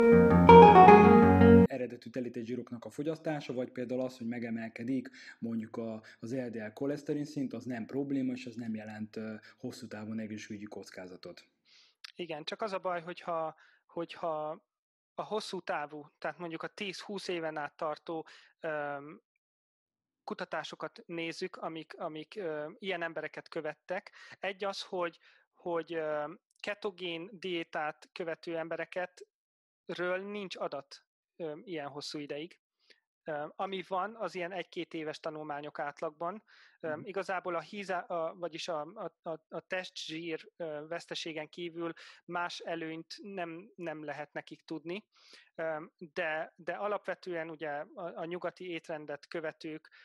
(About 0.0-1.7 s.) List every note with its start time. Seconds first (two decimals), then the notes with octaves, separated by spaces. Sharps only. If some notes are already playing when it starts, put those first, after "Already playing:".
Already playing: A#3 A#4
0.12 F2
0.30 F2
0.49 F2 A#4
0.62 G#4
0.67 F2
0.75 F#4
0.86 F#2 G#3 G#4
1.04 A#3
1.22 F#2
1.41 A#3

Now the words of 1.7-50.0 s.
eredetű telített zsíroknak a fogyasztása, vagy például az, hogy megemelkedik mondjuk a, az LDL koleszterin szint, az nem probléma, és az nem jelent hosszú távon egészségügyi kockázatot. Igen, csak az a baj, hogyha, hogyha a hosszú távú, tehát mondjuk a 10-20 éven át tartó um, kutatásokat nézzük, amik, amik uh, ilyen embereket követtek. Egy az, hogy, hogy uh, ketogén diétát követő embereket ről nincs adat ilyen hosszú ideig. Ami van, az ilyen egy-két éves tanulmányok átlagban. Mm. Igazából a híza, a, vagyis a, a, a testzsír veszteségen kívül más előnyt nem, nem lehet nekik tudni, de, de alapvetően ugye a, a nyugati étrendet követők,